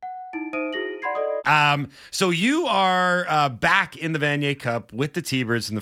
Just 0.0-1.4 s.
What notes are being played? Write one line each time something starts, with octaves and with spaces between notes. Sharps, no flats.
F#5
D#4 E4 D7
D#4 C5 E5 D#6 D7 D#7
E4 F#4 G#4 A#6 F#7
D5 F#5 B5 C6 G#6 C7
A4 D5 D#5 D#6